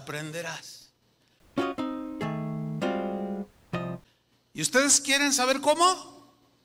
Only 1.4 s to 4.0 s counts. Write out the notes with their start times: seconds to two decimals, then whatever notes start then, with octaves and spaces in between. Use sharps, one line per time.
1.58 C#4 F4 F#4 B4 C#5 D#5
1.78 C4 D#4
2.21 D#3 A3 G#4
2.82 G3 G#3 C4 F4 F#4
3.73 C2 F3 D#5